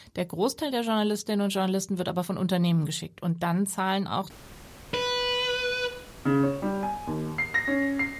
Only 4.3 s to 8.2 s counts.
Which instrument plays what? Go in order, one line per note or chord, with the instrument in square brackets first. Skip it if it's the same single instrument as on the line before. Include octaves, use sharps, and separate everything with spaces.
[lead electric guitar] B4
[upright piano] C#3
C#5
G3
G#5
D#2
C7
A#6
C#4
C7